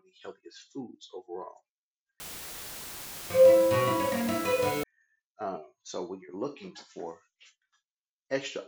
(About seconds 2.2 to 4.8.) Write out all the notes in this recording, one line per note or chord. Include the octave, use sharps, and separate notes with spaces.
F3
E4
B2
E4
C#4
A#3
E4
B4
D3